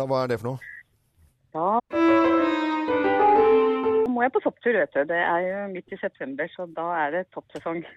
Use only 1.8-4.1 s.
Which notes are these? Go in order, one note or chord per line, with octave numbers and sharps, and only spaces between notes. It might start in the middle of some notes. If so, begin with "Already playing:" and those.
E4 D5
C#5
C5
D#4
D4 B4
G4
G#4
C4 A4
A4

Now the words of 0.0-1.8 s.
da? Hva er det for noe? Da